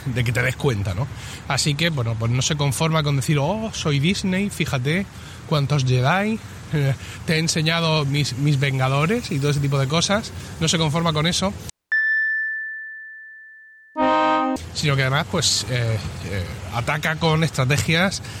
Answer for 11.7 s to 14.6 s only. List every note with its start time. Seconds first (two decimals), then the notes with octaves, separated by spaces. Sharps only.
11.92 A6
13.98 C4 D#4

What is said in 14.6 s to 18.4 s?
sino que además pues eh, eh, ataca con estrategias